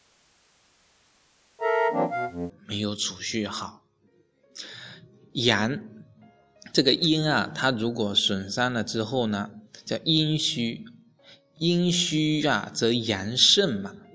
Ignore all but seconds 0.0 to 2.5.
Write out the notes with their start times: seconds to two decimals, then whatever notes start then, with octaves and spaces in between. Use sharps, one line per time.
1.61 A4 A#4 E5 A#5
1.92 E3 F#3 A#3 C4 D4
2.11 B2 F5
2.27 F2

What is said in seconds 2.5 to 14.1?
没有储蓄好，阳这个阴啊，它如果损伤了之后呢，叫阴虚。阴虚啊，则阳盛嘛，